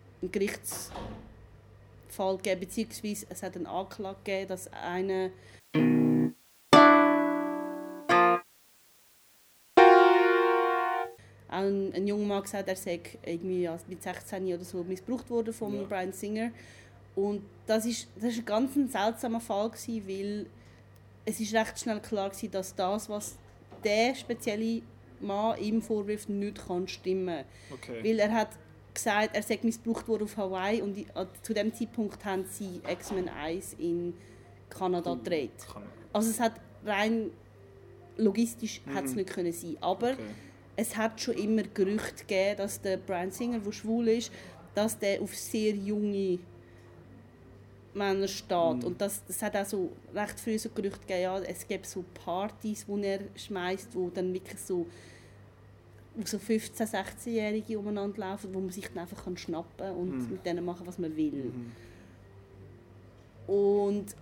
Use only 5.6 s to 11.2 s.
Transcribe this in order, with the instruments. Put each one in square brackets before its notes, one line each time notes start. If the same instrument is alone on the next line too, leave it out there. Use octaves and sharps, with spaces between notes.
[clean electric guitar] B2 D#3
[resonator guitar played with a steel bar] F#3 E4 [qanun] D4
[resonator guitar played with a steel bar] F3 A#3 F4
[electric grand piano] F4 F#4 A#4 G5